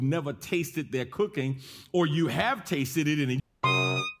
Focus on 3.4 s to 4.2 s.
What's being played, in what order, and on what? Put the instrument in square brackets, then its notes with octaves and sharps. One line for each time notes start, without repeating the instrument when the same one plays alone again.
[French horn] F#2 [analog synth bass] C3 [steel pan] C6 [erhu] D#6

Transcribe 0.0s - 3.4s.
never tasted their cooking, or you have tasted it and